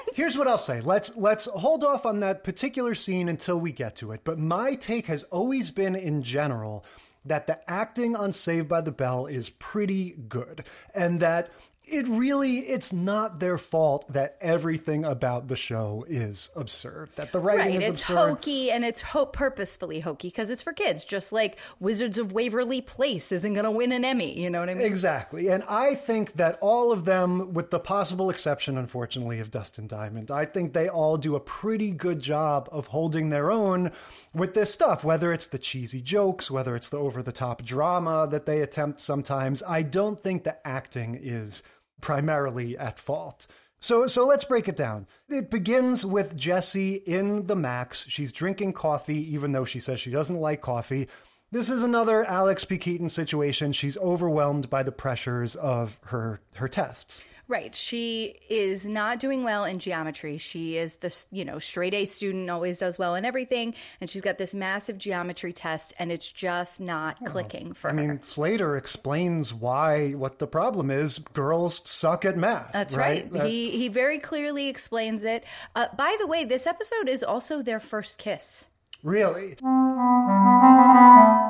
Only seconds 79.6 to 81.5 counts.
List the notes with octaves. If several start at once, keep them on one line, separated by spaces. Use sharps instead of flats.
C4
B3
G3
B3
C4
B3
C4
B3
A3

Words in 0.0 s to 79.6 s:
Here's what I'll say. Let's let's hold off on that particular scene until we get to it. But my take has always been in general that the acting on Saved by the Bell is pretty good and that it really it's not their fault that everything about the show is absurd. That the writing Right, is it's absurd. hokey and it's ho- purposefully hokey because it's for kids. Just like Wizards of Waverly Place isn't going to win an Emmy. You know what I mean? Exactly. And I think that all of them, with the possible exception, unfortunately, of Dustin Diamond, I think they all do a pretty good job of holding their own with this stuff, whether it's the cheesy jokes, whether it's the over the top drama that they attempt sometimes. I don't think the acting is primarily at fault. So, so let's break it down. It begins with Jessie in the Max. She's drinking coffee, even though she says she doesn't like coffee. This is another Alex P. Keaton situation. She's overwhelmed by the pressures of her her tests. Right. She is not doing well in geometry. She is the, you know, straight A student, always does well in everything. And she's got this massive geometry test and it's just not clicking for I her. I mean, Slater explains why what the problem is. Girls suck at math. That's right. That's- He he very clearly explains it. Uh, by the way, this episode is also their first kiss. Really?